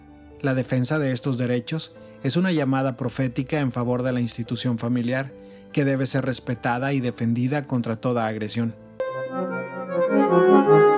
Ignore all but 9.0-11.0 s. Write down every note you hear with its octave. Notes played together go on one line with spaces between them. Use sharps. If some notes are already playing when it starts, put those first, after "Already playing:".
Already playing: C5
C3
F#3 C4
C3 A#4
F#3 C4
F3 C#5
C5
G#3 C#4 A#4
G#4
F3 F#4
G#3 C#4
D#3 G#4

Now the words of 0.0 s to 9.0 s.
La defensa de estos derechos es una llamada profética en favor de la institución familiar que debe ser respetada y defendida contra toda agresión,